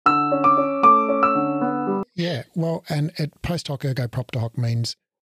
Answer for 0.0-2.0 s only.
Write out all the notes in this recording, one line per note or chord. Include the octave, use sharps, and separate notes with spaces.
D3 E6
C#4
D6
C#4
A3 D6
C#4
E6
D3
B3
G3